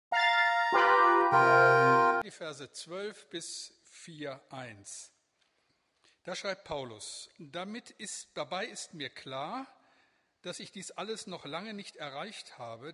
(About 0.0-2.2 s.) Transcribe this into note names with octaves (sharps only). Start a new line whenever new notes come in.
F5 A#5 A6
F4 G4 B4
C3 F4 A#4 G5